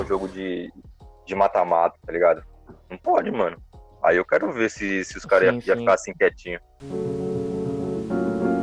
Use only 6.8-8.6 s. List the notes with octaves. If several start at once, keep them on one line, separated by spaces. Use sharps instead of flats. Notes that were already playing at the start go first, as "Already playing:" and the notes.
Already playing: C#3
F#3 A3
C#3
F#3 A3
C#3
F#3 A3
C#3
F#3 A3
A2
F#3 A#3 C#4 F4
A2
F#3 A#3 C#4 F4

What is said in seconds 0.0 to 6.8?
então. jogo de de mata-mata, tá ligado? Não pode, mano. Aí eu quero ver se, se os caras iam ia ficar assim quietinho.